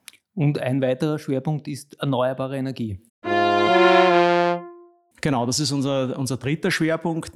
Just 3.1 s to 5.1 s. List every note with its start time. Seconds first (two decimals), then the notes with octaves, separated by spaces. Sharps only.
3.27 G#2 F4
3.69 F#3
4.11 F3